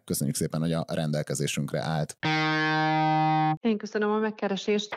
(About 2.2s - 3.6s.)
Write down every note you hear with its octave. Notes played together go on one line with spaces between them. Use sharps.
D#3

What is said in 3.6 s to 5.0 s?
Én köszönöm a megkeresést.